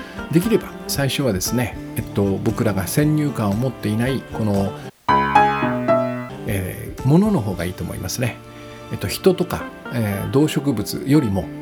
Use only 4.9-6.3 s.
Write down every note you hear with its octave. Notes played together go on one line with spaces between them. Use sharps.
C#2 B5
C#2 G#5
B2
B2 E5